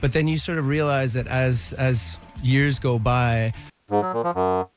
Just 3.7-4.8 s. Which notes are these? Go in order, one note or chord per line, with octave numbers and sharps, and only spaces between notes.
G#2
F#3
A#2
F3
F#2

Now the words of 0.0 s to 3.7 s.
But then you sort of realize that as as years go by.